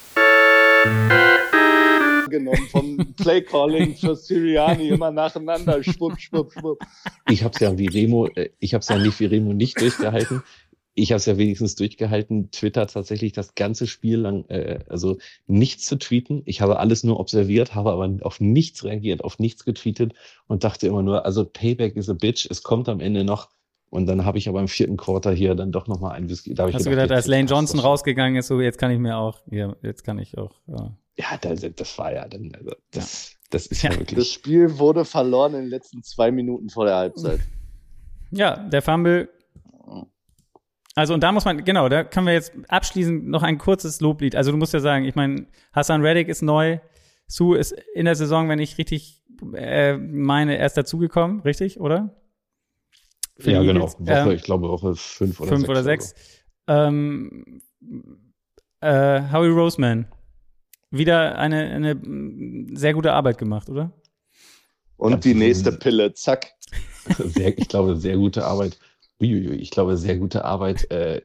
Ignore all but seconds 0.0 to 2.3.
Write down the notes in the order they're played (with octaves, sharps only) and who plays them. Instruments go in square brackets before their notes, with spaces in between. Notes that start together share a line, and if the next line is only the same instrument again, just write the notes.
[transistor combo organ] E4 A4 C#5 F6
A2
F4 B4 C5 F#5 G5
D#4 E4 G4 G#4 A#5
D4